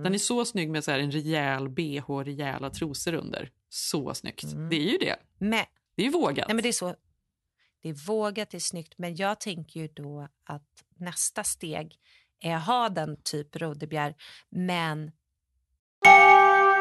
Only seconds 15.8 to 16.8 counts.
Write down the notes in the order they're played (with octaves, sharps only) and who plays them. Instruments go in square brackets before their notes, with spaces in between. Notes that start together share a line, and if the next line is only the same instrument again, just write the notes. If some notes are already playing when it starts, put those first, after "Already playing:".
[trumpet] G4 [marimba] F5 G5 G#5 [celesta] C#7